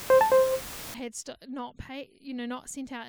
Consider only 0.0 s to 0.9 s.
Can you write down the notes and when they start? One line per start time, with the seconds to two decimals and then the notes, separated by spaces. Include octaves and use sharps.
0.10 C5
0.21 A5
0.32 C5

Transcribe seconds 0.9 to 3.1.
had st- not paid, you know, not sent out